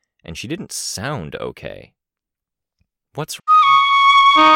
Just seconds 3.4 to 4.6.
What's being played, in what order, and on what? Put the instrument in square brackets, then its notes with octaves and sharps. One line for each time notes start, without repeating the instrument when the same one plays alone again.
[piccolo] D#6
C#6
[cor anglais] D#4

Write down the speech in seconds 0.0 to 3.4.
and she didn't sound okay. What's